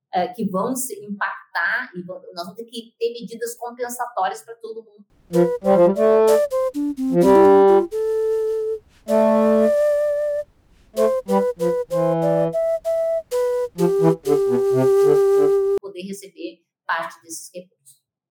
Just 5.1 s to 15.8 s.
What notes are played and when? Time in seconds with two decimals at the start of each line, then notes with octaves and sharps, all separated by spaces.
5.33 F3 B4
5.64 G3 C5
5.75 F3
5.85 G3
5.96 A3 D5
6.28 D5
6.51 C5
6.75 D4
6.97 C4
7.12 F3
7.21 G3 C4
7.35 E4
7.45 D4
7.68 F4
7.92 A4
9.08 A3 D5
10.96 A3 C5
11.28 G3 B4
11.59 F3 B4
11.91 E3 C5
12.22 D5
12.53 E5
12.85 E5
13.32 B4
13.78 F3 G4
14.01 E3
14.25 D3 G4
14.48 B2
14.73 C3
15.03 D3
15.36 D3